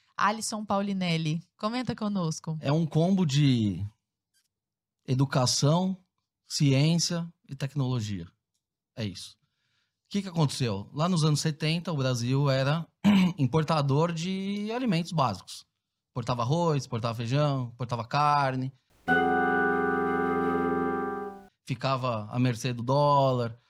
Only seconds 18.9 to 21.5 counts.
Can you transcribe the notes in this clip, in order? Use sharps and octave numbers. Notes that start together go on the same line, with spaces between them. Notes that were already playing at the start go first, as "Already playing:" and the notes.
F2 G3 G#4 F#5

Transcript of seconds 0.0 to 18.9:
Alisson Paulinelli? Comenta conosco. É um combo de educação, ciência e tecnologia. É isso. O que, que aconteceu? Lá nos anos 70, o Brasil era importador de alimentos básicos. Importava arroz, importava feijão, importava carne,